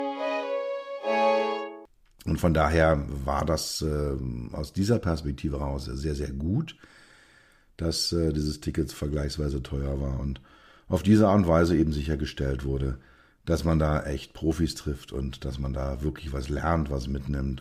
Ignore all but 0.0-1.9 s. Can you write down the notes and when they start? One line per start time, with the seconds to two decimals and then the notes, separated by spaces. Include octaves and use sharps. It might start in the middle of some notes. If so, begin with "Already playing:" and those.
Already playing: C#4 G#4
0.18 B4 D#5
0.46 C#5
1.03 A3 E4 G#4 C#5